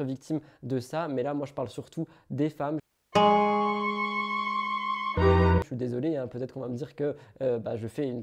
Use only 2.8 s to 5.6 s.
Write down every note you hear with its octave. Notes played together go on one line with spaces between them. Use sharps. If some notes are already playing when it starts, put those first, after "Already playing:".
G#3 C6 C#6
F2 D#4 E4 G4 B4 A#5